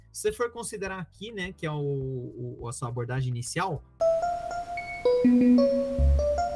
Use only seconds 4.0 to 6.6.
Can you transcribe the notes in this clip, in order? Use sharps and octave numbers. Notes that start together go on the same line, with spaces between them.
E5
F5
F5
C#7
B4
B3
B3
C#5
C#2
D5
F5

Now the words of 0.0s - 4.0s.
se você for considerar aqui, né, que é o, o, a sua abordagem inicial,